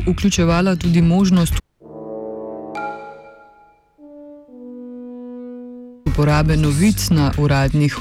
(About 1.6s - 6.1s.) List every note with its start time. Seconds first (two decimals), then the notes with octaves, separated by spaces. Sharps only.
1.82 D#2 A2
2.75 G#5 F6
3.99 D4
4.49 B3